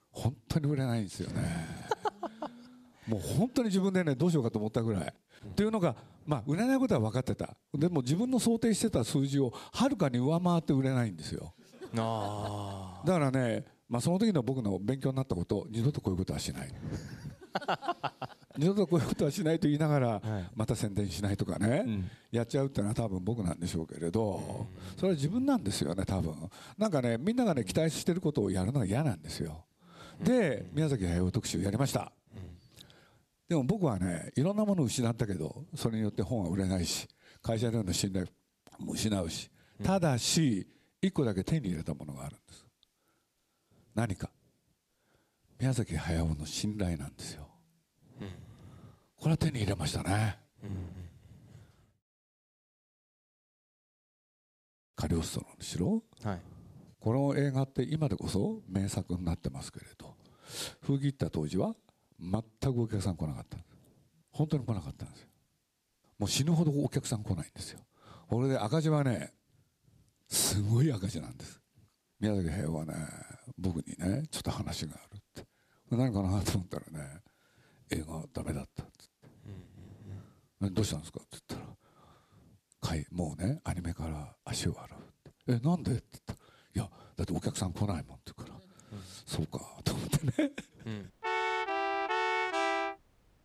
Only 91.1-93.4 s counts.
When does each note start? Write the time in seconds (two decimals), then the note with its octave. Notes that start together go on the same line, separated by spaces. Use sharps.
91.23 F#4 A4
91.65 E4 G4
92.08 F#4 A4
92.51 E4 G4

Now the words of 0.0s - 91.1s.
本当に売れないんですよね。もう本当に自分でねどうしようかと思ったぐらい、っていうのがまあ売れないことは分かってた。でも自分の想定してた数字をはるかに上回って売れないんですよ。あだからね、まあ、その時の僕の勉強になったこと二度とこういうことはしない二度とこういうことはしないと言いながら、はい。また宣伝しないとかね、ん。やっちゃうっていうのは多分僕なんでしょうけれど、それは自分なんですよね多分。なんかねみんながね期待してることをやるのが嫌なんですよ。で宮崎駿特集やりました、でも僕はねいろんなものを失ったけどそれによって本は売れないし会社での信頼も失うし、ただし一個だけ手に入れたものがあるんです。何か。宮崎駿の信頼なんですよ、これは手に入れましたね、カリオストロの城？はい。この映画って今でこそ名作になってますけれど封切った当時は全くお客さん来なかった。本当に来なかったんですよ。もう死ぬほどお客さん来ないんですよ。これで赤字はねすごい赤字なんです。宮崎駿はね僕にねちょっと話があるって。何かなと思ったらね映画ダメだったって、どうしたんですか？って言ったらかいもうねアニメから足を洗うってえなんで？って言ったらいやだってお客さん来ないもんって言うから、そうかと思ってね。